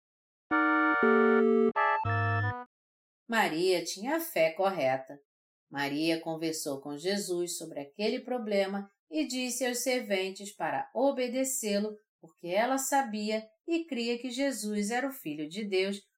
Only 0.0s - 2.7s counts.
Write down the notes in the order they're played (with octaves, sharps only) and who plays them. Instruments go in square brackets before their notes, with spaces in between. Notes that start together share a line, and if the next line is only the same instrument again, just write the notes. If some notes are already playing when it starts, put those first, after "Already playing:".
[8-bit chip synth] D#4 [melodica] A#4 D5 F#5
[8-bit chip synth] A#3 G4 A4
[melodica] G#4 D5 E5 [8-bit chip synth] A5
[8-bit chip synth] G#2 A6 [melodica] A#3 E6
[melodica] B3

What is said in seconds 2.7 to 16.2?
Maria tinha a fé correta. Maria conversou com Jesus sobre aquele problema e disse aos serventes para obedecê-lo, porque ela sabia e cria que Jesus era o Filho de Deus,